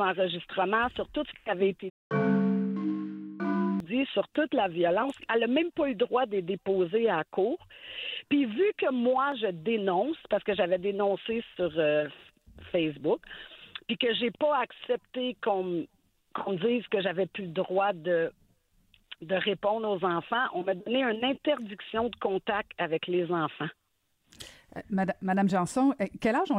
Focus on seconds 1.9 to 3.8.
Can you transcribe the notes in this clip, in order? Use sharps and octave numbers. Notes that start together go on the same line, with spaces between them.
D3 G3 C4 A4
D#4
G3 D4 F4